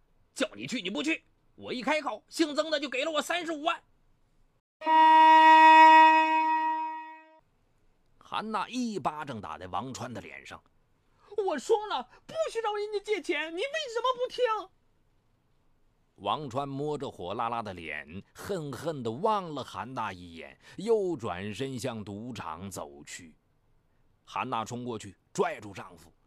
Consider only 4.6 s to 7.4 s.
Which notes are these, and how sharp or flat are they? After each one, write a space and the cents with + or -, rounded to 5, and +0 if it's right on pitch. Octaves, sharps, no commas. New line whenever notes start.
D#4 +30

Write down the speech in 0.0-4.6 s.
叫你去你不去，我一开口，姓曾的就给了我三十五万。